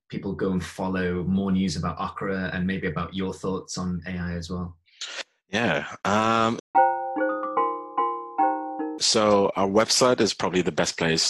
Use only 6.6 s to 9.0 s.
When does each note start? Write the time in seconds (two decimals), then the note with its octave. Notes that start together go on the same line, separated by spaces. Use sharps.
6.75 F4 C5 G5 A#5
7.16 D#4 G#4 C5
7.29 D#6
7.43 D6
7.57 F4 A#4 G#5 C6
7.98 F4 A#4 G#5 C6
8.38 D#4 G4 C5 G5 A#5
8.79 D#4 A#4